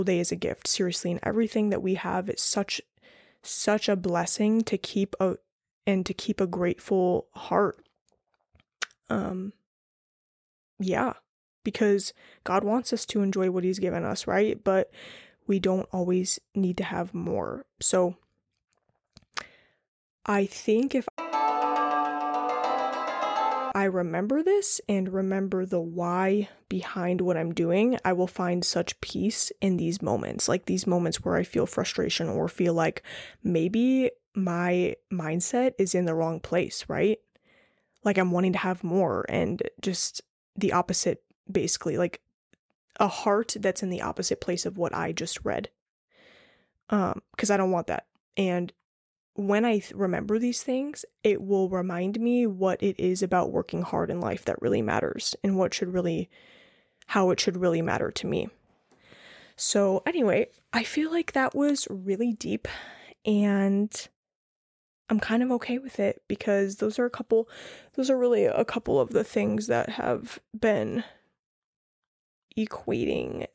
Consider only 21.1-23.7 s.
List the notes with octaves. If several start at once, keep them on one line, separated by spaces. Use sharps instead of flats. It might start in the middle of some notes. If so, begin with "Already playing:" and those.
E4
D3 A4
B3
D3
D3
D3
D3
D3
B3
D3 F4
C4 E4
G#3 E4
G#3 E4
G#3 F4
E4 G#4
C4 A4
C4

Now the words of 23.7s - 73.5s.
I remember this and remember the why behind what I'm doing, I will find such peace in these moments, like these moments where I feel frustration or feel like maybe my mindset is in the wrong place, right? Like I'm wanting to have more and just the opposite, basically, like a heart that's in the opposite place of what I just read. Um, because I don't want that. And when I th- remember these things, it will remind me what it is about working hard in life that really matters and what should really, how it should really matter to me. So, anyway, I feel like that was really deep and I'm kind of okay with it because those are a couple, those are really a couple of the things that have been equating